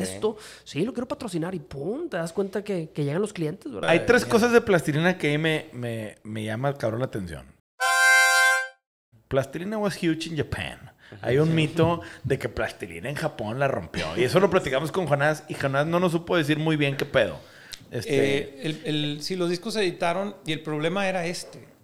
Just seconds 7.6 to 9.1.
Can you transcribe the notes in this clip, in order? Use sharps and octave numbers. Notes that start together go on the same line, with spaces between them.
C5 F5 G5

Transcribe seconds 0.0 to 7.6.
Sí. Esto, sí, lo quiero patrocinar y pum, te das cuenta que, que llegan los clientes, ¿verdad? Hay tres cosas de plastilina que ahí me, me, me llama cabrón la atención.